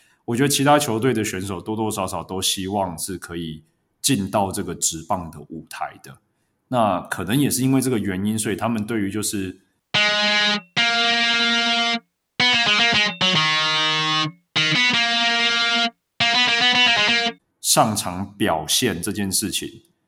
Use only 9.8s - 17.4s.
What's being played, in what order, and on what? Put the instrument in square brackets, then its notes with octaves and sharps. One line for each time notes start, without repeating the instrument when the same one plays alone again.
[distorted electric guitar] G#3
A#3
B3
A#3
G#3
A#3
G#3
F#3
D#3
D#3
B3
A#3
A#3
B3
A#3
B3
B3
A#3
G#3
A#3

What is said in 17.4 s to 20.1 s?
上场表现这件事情